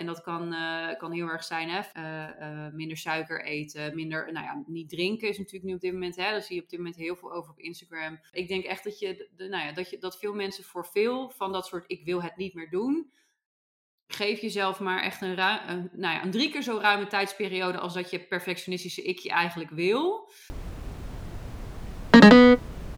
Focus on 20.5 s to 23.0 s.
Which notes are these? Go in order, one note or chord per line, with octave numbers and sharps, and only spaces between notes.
A#3
G#3
B3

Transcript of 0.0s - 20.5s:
En dat kan, uh, kan heel erg zijn, hè. Uh, uh, minder suiker eten, minder, nou ja, niet drinken is natuurlijk nu op dit moment, hè. Daar zie je op dit moment heel veel over op Instagram. Ik denk echt dat je, de, nou ja, dat je, dat veel mensen voor veel van dat soort, ik wil het niet meer doen, geef jezelf maar echt een, ruim, een, nou ja, een drie keer zo ruime tijdsperiode als dat je perfectionistische ik je eigenlijk wil.